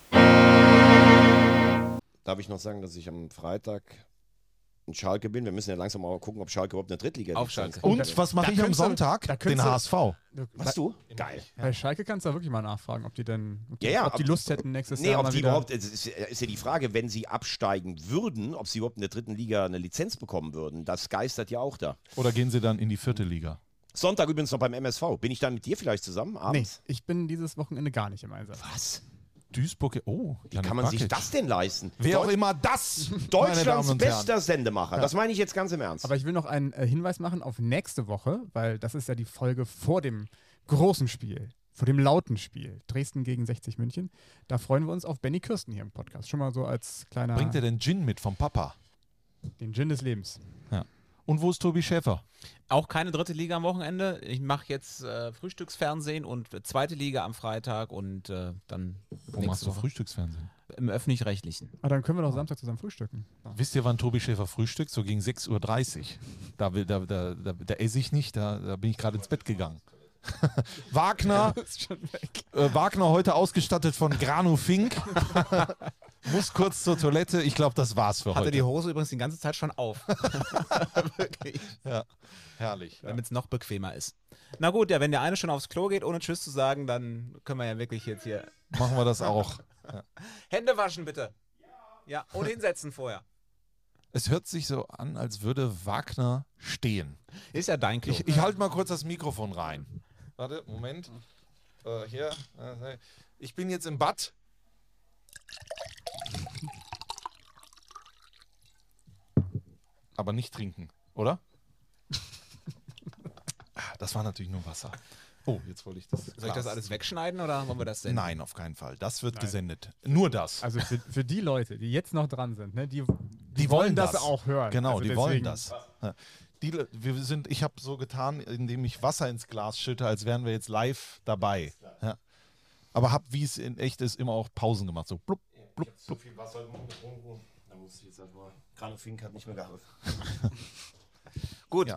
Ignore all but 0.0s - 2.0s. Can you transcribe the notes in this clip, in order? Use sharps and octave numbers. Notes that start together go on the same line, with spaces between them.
F2 A#2 A#3 C4 D#4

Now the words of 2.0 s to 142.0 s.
Darf ich noch sagen, dass ich am Freitag in Schalke bin? Wir müssen ja langsam mal gucken, ob Schalke überhaupt eine Drittliga Auf Schalke. Und was mache ich am Sonntag? Den HSV. Was du? Geil. Bei Schalke kannst du da wirklich mal nachfragen, ob die denn, ob die, Ja, ja, ob die ob- Lust hätten, nächstes Nee, Jahr ob mal die wieder. überhaupt, es ist, ist ja die Frage, wenn sie absteigen würden, ob sie überhaupt in der dritten Liga eine Lizenz bekommen würden. Das geistert ja auch da. Oder gehen sie dann in die vierte Liga? Sonntag übrigens noch beim MSV. Bin ich dann mit dir vielleicht zusammen Nee, abends? ich bin dieses Wochenende gar nicht im Einsatz. Was? Duisburg. Oh, Wie kann man sich das denn leisten? Wer auch Deutsch- immer das, Deutschlands bester Sendemacher. Das meine ich jetzt ganz im Ernst. Aber ich will noch einen äh, Hinweis machen auf nächste Woche, weil das ist ja die Folge vor dem großen Spiel, vor dem lauten Spiel. Dresden gegen 60 München. Da freuen wir uns auf Benny Kirsten hier im Podcast. Schon mal so als kleiner Bringt er den Gin mit vom Papa? den Gin des Lebens. Ja. Und wo ist Tobi Schäfer? Auch keine dritte Liga am Wochenende. Ich mache jetzt äh, Frühstücksfernsehen und zweite Liga am Freitag und äh, dann Wo machst du Woche. Frühstücksfernsehen? im öffentlich-rechtlichen. Aber dann können wir doch Samstag zusammen frühstücken. Wisst ihr, wann Tobi Schäfer frühstückt? So gegen 6.30 Uhr. Da, will- da, da, da, da esse ich nicht, da, da bin ich gerade ins Bett gegangen. Wagner, ist schon weg. äh, Wagner heute ausgestattet von Granu Fink. Muss kurz zur Toilette. Ich glaube, das war's für Hatte heute. die Hose übrigens die ganze Zeit schon auf. Wirklich. ja, herrlich. Ja. Damit es noch bequemer ist. Na gut, ja, wenn der eine schon aufs Klo geht, ohne Tschüss zu sagen, dann können wir ja wirklich jetzt hier. Machen wir das auch. Hände waschen, bitte. Ja, und hinsetzen vorher. Es hört sich so an, als würde Wagner stehen. Ist ja dein Klo. Ich, ich halte mal kurz das Mikrofon rein. Warte, Moment. Äh, hier. Äh, ich bin jetzt im Bad. Aber nicht trinken, oder? Ah, Das war natürlich nur Wasser. Oh, jetzt wollte ich das. Soll ich das alles wegschneiden oder wollen wir das denn? Nein, auf keinen Fall. Das wird gesendet. Nur das. Also für, für die Leute, die jetzt noch dran sind, ne, die, die wollen das, auch hören. Genau, Also die wollen deswegen- das. Ja. Die, wir sind, ich habe so getan, indem ich Wasser ins Glas schütte, als wären wir jetzt live dabei. Ja. Aber habe, wie es in echt ist, immer auch Pausen gemacht. So blub, blub, So viel Wasser heute Morgen getrunken. Da muss ich jetzt erstmal. Grano Fink hat nicht mehr geholfen. Gut, Ja.